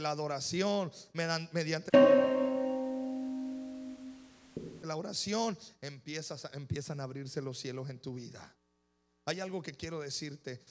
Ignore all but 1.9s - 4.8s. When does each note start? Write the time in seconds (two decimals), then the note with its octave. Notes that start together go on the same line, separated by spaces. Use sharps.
1.94 C4 D#4 C#5